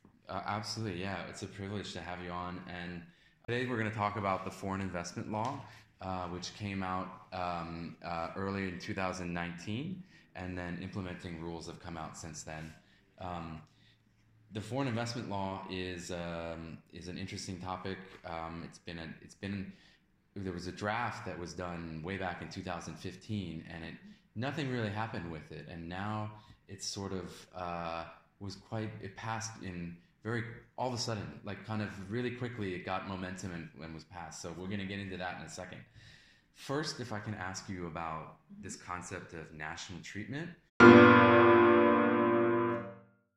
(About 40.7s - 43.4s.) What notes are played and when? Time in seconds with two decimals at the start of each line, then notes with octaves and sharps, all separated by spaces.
40.80 G2 A#2 B3 F6